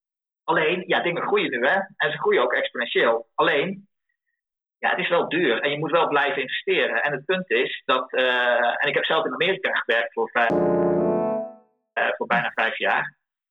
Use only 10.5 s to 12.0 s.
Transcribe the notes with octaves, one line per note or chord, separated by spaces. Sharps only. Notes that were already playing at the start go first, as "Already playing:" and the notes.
Already playing: F#2 D3 F3 G#3
A3 B3